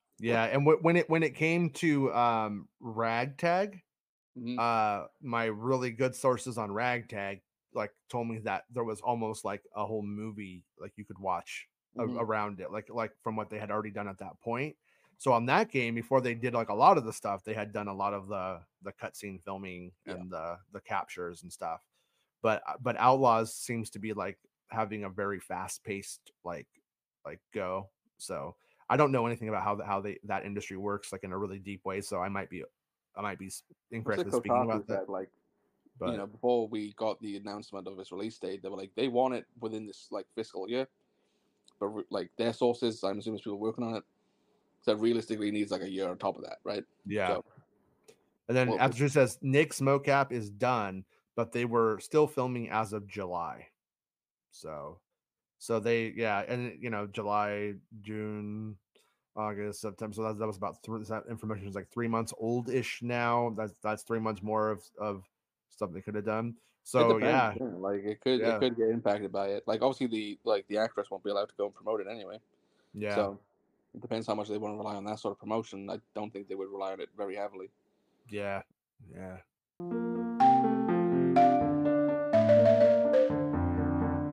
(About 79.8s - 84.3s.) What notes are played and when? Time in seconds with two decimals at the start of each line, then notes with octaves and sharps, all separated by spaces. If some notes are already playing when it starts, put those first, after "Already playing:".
Already playing: F3
79.91 A#3
80.15 A#3
80.40 C3 G5
80.64 A3
80.88 F3
81.12 C3
81.36 D4 F5
81.61 D3
81.85 D4
82.08 D4
82.33 A2 E5
82.49 D5
82.57 A#3
82.66 E5
82.81 A#3 D5
83.05 D4
83.13 C5
83.30 D3
83.53 F2
83.78 D3
84.02 D3